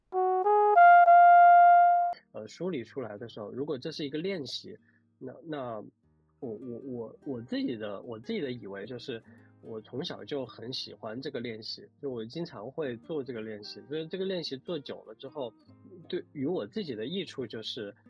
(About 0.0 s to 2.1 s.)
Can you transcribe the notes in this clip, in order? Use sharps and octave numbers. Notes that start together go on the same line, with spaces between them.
F#4
G#4
F5
F5